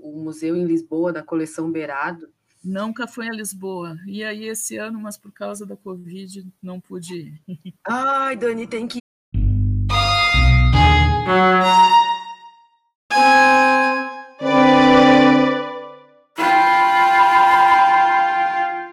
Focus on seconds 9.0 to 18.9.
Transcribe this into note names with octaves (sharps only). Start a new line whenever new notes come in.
G1
F5 D#6
B1
D#2 A#2 D3 G#4
F#3
A#5
C4 G#5
D3 C4 B4 D5
F4 G5 B5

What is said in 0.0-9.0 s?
o, museu em Lisboa da coleção Beirado, Nunca foi a Lisboa. E aí esse ano, mas por causa da Covid, não pude ir. Ai, Dani, tem que